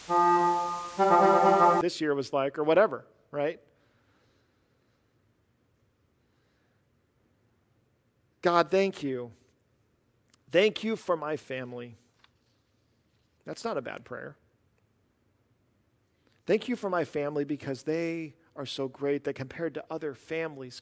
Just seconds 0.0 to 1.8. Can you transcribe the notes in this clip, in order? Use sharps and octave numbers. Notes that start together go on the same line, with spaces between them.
F3
G3
F3
G3
F3
G3
F3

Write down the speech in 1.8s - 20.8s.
this year was like or whatever, right? God, thank you. Thank you for my family. That's not a bad prayer. Thank you for my family because they are so great that compared to other families,